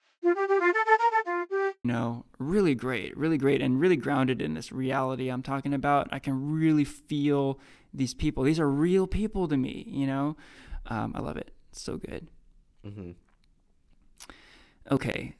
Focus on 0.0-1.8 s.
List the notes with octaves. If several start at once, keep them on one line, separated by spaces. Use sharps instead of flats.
F4
G4
G4
F4
A4
A4
A#4
A4
F4
G4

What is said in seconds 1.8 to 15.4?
know, really great, really great, and really grounded in this reality I'm talking about. I can really feel these people. These are real people to me. You know, um, I love it. It's so good. Mm-hmm. Okay,